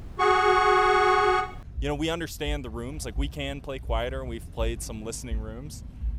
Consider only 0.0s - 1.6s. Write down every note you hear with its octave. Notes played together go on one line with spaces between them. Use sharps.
F#4 G#4 C#6